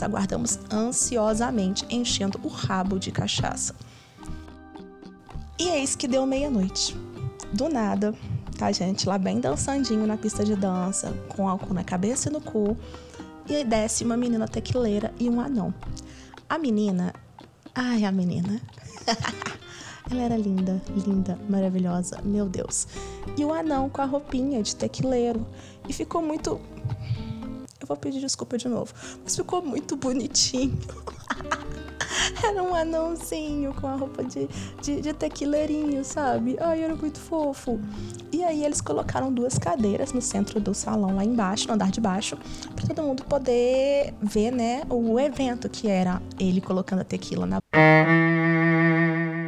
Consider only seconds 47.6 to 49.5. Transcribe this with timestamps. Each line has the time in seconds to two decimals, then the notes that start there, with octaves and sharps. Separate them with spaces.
47.73 D#3
48.06 E3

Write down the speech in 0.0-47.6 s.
Aguardamos ansiosamente, enchendo o rabo de cachaça. E eis que deu meia-noite. Do nada, tá, gente? Lá bem dançandinho na pista de dança, com álcool na cabeça e no cu. E aí desce uma menina tequileira e um anão. A menina. Ai, a menina. Ela era linda, linda, maravilhosa, meu Deus. E o anão com a roupinha de tequileiro. E ficou muito. Eu vou pedir desculpa de novo, mas ficou muito bonitinho. era um anãozinho com a roupa de, de, de tequileirinho, sabe? Ai, era muito fofo. E aí eles colocaram duas cadeiras no centro do salão lá embaixo, no andar de baixo, para todo mundo poder ver, né, o evento que era ele colocando a tequila na